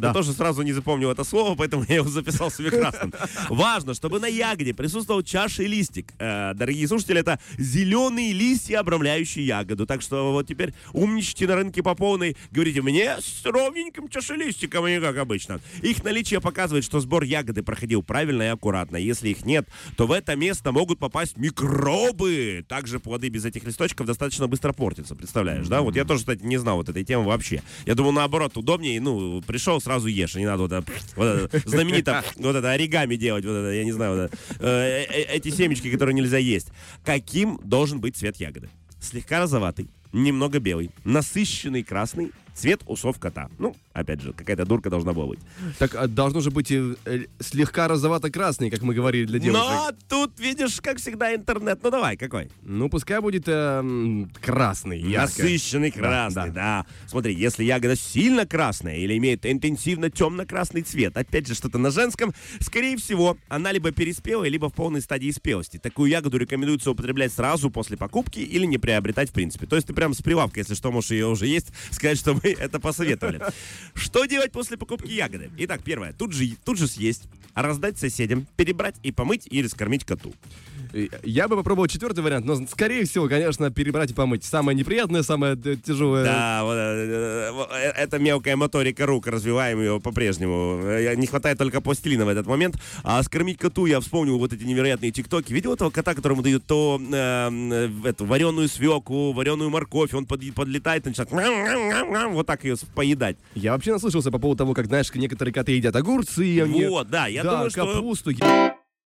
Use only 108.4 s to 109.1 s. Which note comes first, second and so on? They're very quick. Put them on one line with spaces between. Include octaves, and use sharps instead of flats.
G3 E4 C4